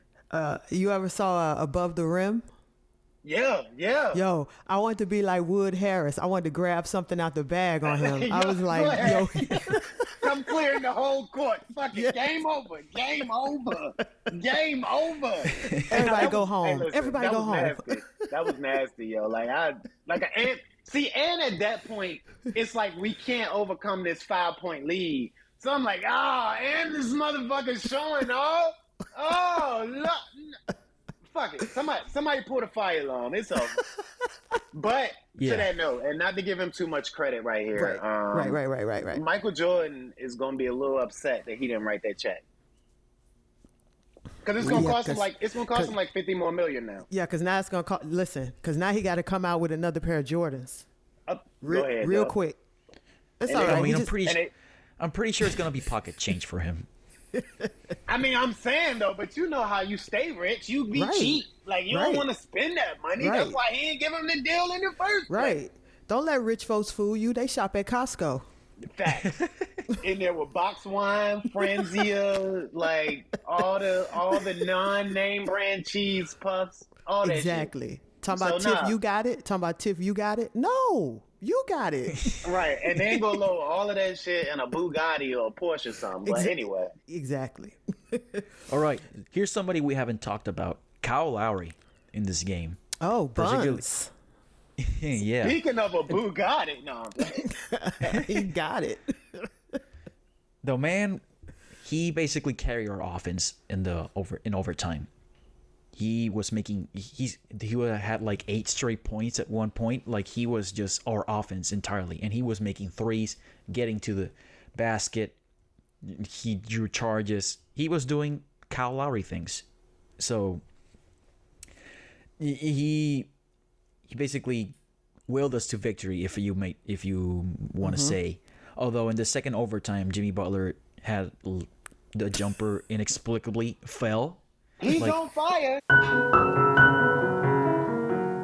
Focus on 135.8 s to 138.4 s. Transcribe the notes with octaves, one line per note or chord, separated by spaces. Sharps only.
C#3 F#6
B3
F#3 E6
C#3
C#3 F#6
B3
F#3
C#3
E4
A#3
F#3